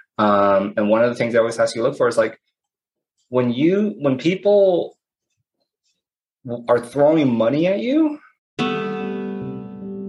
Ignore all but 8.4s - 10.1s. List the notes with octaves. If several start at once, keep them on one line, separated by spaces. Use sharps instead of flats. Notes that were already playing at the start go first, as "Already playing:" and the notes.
G3 A3 B3
G3
C3
G3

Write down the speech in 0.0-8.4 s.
Um, and one of the things I always ask you to look for is like when you when people are throwing money at you,